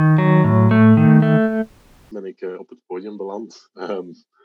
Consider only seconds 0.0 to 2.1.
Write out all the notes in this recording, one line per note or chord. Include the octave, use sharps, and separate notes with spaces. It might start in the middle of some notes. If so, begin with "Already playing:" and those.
Already playing: D#3
F#3
A2
A3
D#3
A3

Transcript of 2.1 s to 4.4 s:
Ben ik uh, op het podium beland. Um,